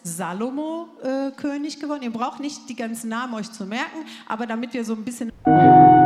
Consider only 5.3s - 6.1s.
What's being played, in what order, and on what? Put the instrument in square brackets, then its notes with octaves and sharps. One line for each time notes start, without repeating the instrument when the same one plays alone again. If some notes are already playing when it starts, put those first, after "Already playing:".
[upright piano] D#3 [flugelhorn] F#5
[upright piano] F3
C3 D#3